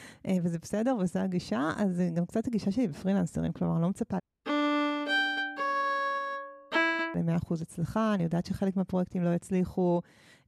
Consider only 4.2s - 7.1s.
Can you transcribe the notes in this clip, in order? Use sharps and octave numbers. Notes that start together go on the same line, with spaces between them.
D4
G5
C#5
E4